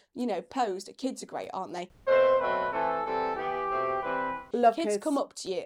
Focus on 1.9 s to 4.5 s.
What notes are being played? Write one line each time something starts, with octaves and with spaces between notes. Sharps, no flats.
B2 A3 C4 C5
B2 F#3 A3 C4 B4
E3 A3 C4 A4
E3 G3 C4 A4
E3 B3 G4
B2 A3 C4
E3 G3 C4 B4